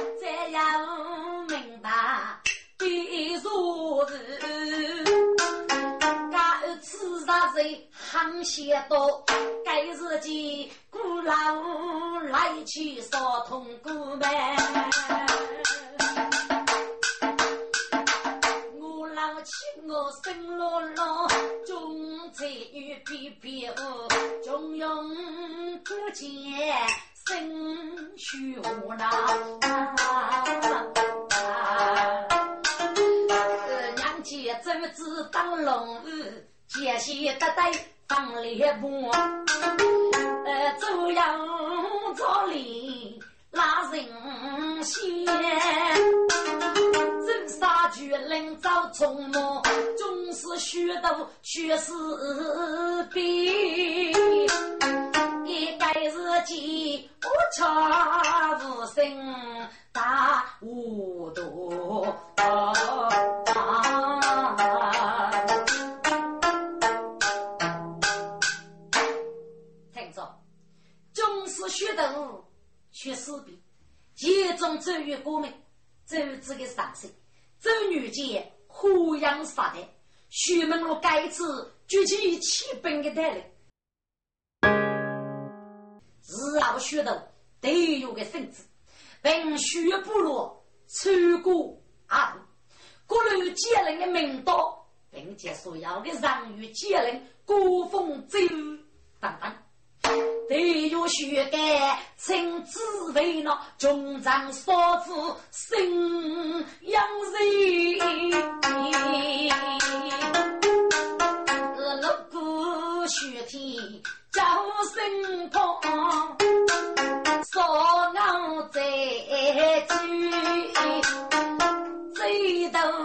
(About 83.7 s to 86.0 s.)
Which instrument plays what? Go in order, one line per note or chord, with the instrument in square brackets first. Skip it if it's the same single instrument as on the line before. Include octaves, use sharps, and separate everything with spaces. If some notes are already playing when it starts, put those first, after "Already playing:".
[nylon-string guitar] C#3 A#4 D#5 [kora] G#3 G4 [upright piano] G#6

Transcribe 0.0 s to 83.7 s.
这样明白必如是。该此杀人行邪多，该自己孤老来去少痛苦呗。我老亲我生落落，中才与皮皮哦，中用不见。生虚无那，娘家走子当龙儿，杰西得得放猎步，呃，走阳朝里。拉人先，杀巨人遭虫魔，总是虚度虚实比。一该日记无差无声大无度。听着，总是虚度。却死笔，其中周瑜过门，周子的上身，周女杰虎阳杀的，徐门路该次举起七本的带领，